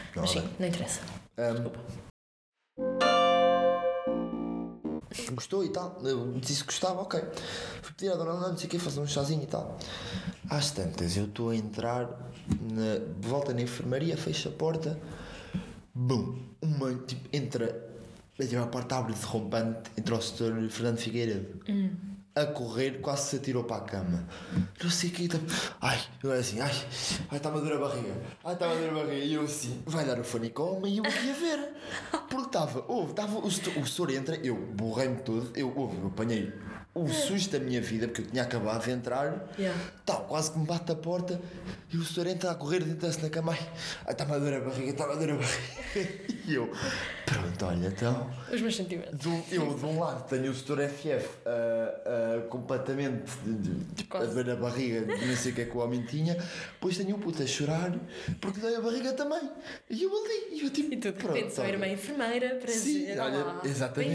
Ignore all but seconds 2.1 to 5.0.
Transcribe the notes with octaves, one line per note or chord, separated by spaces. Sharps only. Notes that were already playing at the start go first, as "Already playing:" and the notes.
F#1 C5
D5 F5
A#1
A#1
D#2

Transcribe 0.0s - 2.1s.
Mas sim, não interessa. Desculpa.